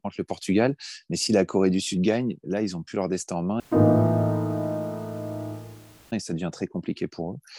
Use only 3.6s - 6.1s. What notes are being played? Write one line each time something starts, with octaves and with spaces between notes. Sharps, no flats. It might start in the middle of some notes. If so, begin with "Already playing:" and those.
A2 E3 A#3 B3 D#4 F4